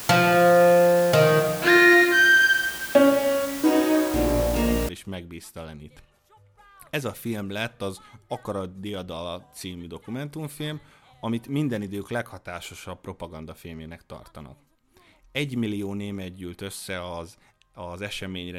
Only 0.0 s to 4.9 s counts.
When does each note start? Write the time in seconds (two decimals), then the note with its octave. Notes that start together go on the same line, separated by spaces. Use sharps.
0.09 F3
1.13 D#3
1.62 F4 A#6
2.13 G6
2.95 C#4
3.64 C#4 D#4 F#4 B4
4.14 A#1 D#2 B2 D3
4.54 D#3 A#3 A#5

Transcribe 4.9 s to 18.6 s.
is megbízta Lenit. Ez a film lett az Akarat Diadala című dokumentumfilm, amit minden idők leghatásosabb propagandafilmének tartanak egy millió német gyűlt össze az, az eseményre